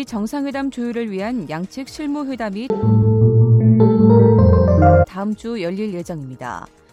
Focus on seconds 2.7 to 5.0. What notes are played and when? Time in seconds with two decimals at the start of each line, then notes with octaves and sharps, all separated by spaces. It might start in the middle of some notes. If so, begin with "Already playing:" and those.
Already playing: G3 A4
2.83 A2
3.02 A2
3.21 A#2
3.41 A#2
3.60 A3
3.80 G3 A4
3.99 A2
4.10 A#4
4.19 G3
4.38 F2 C5
4.53 F2 C5
4.68 D5
4.78 D#3 F5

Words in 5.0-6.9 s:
다음 주 열릴 예정입니다.